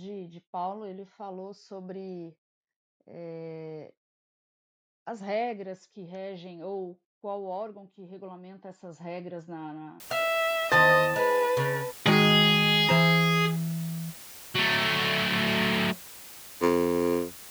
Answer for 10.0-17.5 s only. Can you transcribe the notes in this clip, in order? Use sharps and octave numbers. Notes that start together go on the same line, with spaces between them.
E5 F5
E2 D#3 C5 D#5 A5
G#3 B4
C#3
D#3 G#3 F#4 G#4
E3 C5 A#5
F#3 A3
F2